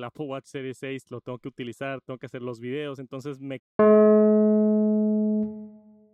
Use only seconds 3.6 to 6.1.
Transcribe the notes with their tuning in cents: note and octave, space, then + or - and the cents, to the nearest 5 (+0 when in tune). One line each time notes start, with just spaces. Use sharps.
G#3 +45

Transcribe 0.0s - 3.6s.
Apple Watch Series 6, lo tengo que utilizar, tengo que hacer los videos, entonces me